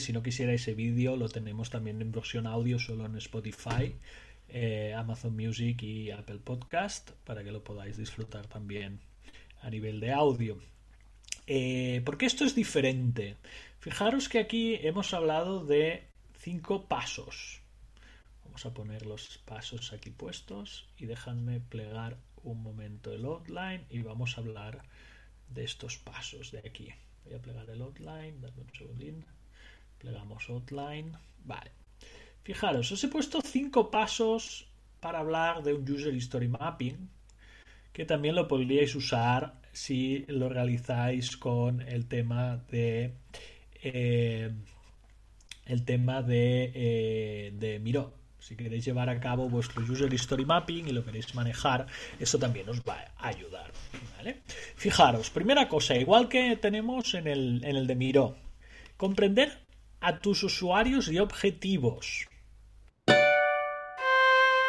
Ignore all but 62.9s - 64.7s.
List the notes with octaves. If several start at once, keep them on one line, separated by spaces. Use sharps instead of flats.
D5 F#5
C5